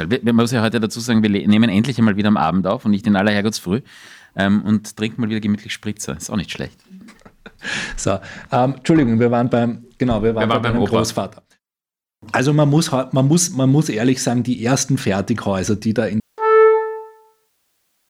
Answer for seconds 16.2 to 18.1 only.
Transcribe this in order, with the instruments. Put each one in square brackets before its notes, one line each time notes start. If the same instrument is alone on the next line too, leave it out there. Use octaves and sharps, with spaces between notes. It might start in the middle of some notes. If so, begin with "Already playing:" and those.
[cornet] A4